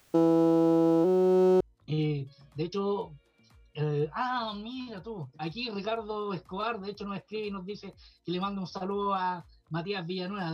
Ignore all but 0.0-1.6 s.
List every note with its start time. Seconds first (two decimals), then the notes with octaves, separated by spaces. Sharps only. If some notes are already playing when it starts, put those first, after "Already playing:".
0.14 E3
1.05 F#3